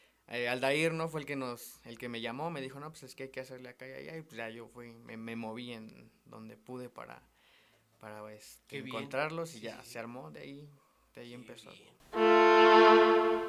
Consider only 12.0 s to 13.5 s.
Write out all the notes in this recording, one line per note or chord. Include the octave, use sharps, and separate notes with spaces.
A3 F4